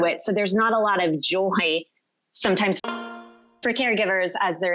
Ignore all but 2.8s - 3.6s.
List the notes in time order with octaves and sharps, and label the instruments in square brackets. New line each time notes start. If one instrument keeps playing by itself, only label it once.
[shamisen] A#3 F4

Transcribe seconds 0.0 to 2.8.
it. So there's not a lot of joy sometimes